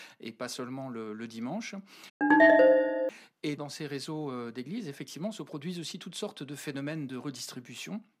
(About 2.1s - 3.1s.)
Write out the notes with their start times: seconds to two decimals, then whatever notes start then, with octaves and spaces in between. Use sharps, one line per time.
2.21 D4
2.30 D#4
2.40 E5
2.50 D#5
2.59 C5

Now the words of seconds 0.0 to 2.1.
et pas seulement le, dimanche.